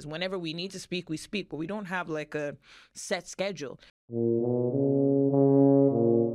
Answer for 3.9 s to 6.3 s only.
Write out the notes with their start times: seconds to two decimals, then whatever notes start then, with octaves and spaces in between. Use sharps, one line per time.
4.11 A#2
4.41 B2
4.71 C#3
5.31 C#3
5.91 A#2